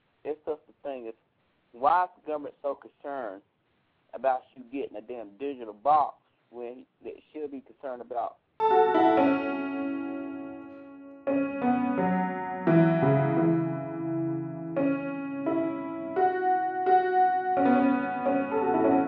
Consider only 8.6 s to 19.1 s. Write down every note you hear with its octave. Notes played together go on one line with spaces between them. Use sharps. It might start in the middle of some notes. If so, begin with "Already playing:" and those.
Already playing: A4
F#4
E4
C#4
C#4
B3
F#3
E3
C#3
E3
C#4
E4
F#4
F#4
C#4
B3
C#4
C#4
A4
F#4
E4
C#4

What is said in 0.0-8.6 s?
It's just the thing is, why is the government so concerned about you getting a damn digital box when they should be concerned about